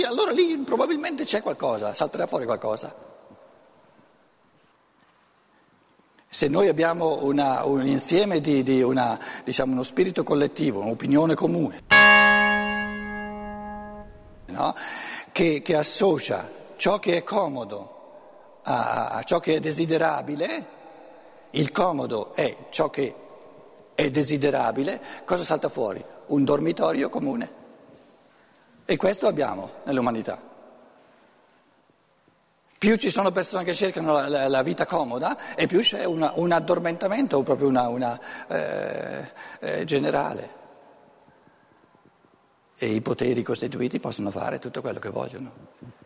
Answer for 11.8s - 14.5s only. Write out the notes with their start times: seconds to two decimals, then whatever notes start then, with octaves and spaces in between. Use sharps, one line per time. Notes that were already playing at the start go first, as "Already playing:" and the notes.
11.91 G#3 C#5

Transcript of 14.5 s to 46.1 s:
no? che, che, associa ciò che è comodo a, a ciò che è desiderabile, il comodo è ciò che è desiderabile, cosa salta fuori? Un dormitorio comune. E questo abbiamo nell'umanità. Più ci sono persone che cercano la, la, la vita comoda e più c'è una, un addormentamento o proprio una, una eh, eh, generale. E i poteri costituiti possono fare tutto quello che vogliono.